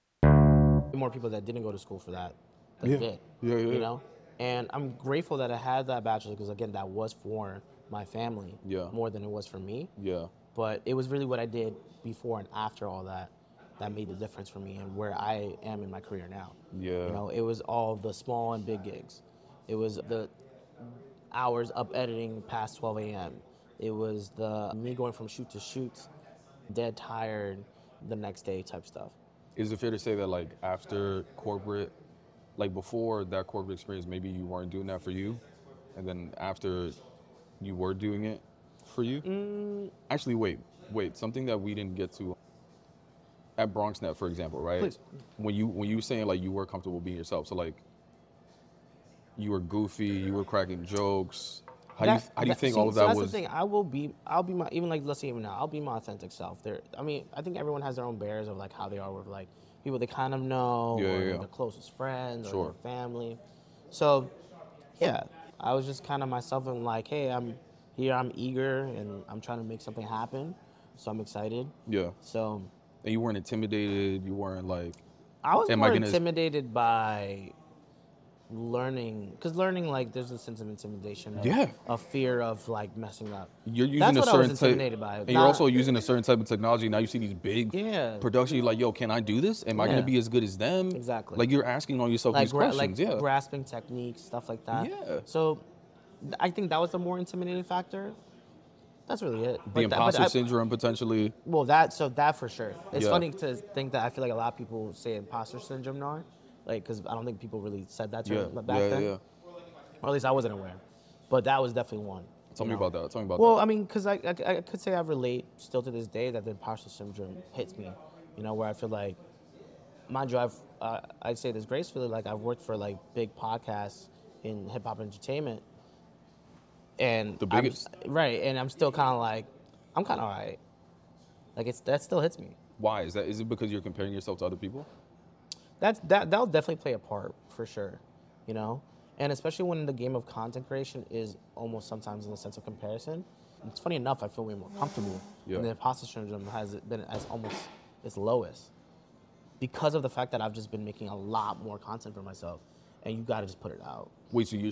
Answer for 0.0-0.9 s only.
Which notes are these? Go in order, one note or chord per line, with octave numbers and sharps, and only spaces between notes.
D2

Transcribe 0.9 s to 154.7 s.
more people that didn't go to school for that than Yeah. did. Yeah, yeah, yeah. You know? And I'm grateful that I had that bachelor because, again, that was for my family Yeah. more than it was for me. Yeah. But it was really what I did before and after all that that made the difference for me and where I am in my career now. Yeah. You know, it was all the small and big gigs. It was the hours up editing past 12 a.m. It was the me going from shoot to shoot, dead tired the next day type stuff. Is it fair to say that like after corporate, like before that corporate experience, maybe you weren't doing that for you, and then after you were doing it for you? Mm. Actually, wait, wait. Something that we didn't get to at BronxNet, for example, right? Please. When you when you were saying like you were comfortable being yourself, so like you were goofy, you were cracking jokes. How do you That- do you think see, all of so that that's was? the thing. I will be. I'll be my even like let's say even now. I'll be my authentic self. There. I mean, I think everyone has their own barriers of like how they are with like people they kind of know Yeah, or yeah, yeah. their closest friends Sure. or their family. So, yeah, I was just kind of myself and like, hey, I'm here. I'm eager and I'm trying to make something happen. So I'm excited. Yeah, So and you weren't intimidated. You weren't like I was more intimidated by learning because learning like there's a sense of intimidation. Of, Yeah. Of fear of like messing up. You're using That's a what I was certain type, intimidated by. and you're Not- also using a certain type of technology. Now you see these big Yeah. production. You're like, yo, can I do this? Am I Yeah. gonna be as good as them? Exactly. Like you're asking all yourself like these gra- questions. like yeah. grasping techniques, stuff like that. Yeah. So th- I think that was the more intimidating factor. That's really it. the that- imposter I- syndrome potentially. Well, that so that for sure. It's Yeah. funny to think that I feel like a lot of people say imposter syndrome now, like because I don't think people really said that Yeah, term back yeah, then, yeah. or at least I wasn't aware. But that was definitely one. Tell me know? about that. Tell me about Well, that. I mean, because I, I, I could say I relate still to this day that the imposter syndrome hits me. You know, where I feel like, mind you, I've uh, I say this gracefully, like I've worked for like big podcasts in hip hop entertainment, and The I'm- biggest. right? And I'm still kind of like, I'm kind of alright. Like it's that still hits me. Why is that? Is it because you're comparing yourself to other people? That's that that'll definitely play a part for sure, you know, and especially when the game of content creation is almost sometimes in the sense of comparison. It's funny enough, I feel way more comfortable. Yeah. And the imposter syndrome has been as almost its lowest because of the fact that I've just been making a lot more content for myself, and you got to just put it out. Wait, so you're